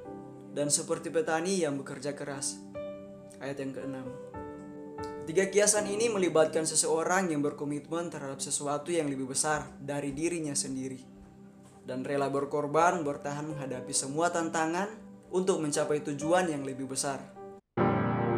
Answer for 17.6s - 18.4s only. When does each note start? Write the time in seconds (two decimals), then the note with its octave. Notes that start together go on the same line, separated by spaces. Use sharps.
17.77 F1 F2 A#2 D3 G3
17.91 A2
18.04 A#2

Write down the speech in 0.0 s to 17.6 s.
dan seperti petani yang bekerja keras, ayat yang keenam. Tiga kiasan ini melibatkan seseorang yang berkomitmen terhadap sesuatu yang lebih besar dari dirinya sendiri dan rela berkorban bertahan menghadapi semua tantangan untuk mencapai tujuan yang lebih besar.